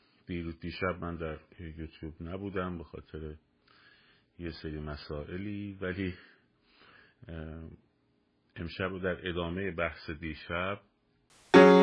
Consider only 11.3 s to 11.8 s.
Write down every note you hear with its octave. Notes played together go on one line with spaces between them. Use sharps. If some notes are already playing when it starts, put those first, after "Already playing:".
F#3 C#4 G#4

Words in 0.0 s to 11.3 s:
دیروز دیشب من در یوتیوب نبودم به خاطر یه سری مسائلی ولی امشب رو در ادامه بحث دیشب